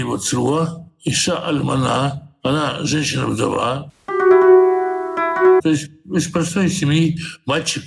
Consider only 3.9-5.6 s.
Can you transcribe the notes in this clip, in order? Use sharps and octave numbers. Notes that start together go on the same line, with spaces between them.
G4
F#4
E4
F#4
E4
F#4
E4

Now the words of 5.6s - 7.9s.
то есть из простой семьи мальчик,